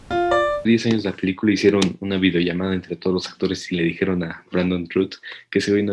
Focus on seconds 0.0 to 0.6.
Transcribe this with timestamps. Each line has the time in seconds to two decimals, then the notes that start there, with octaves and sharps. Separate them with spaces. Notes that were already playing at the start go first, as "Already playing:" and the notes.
0.11 F4
0.31 D5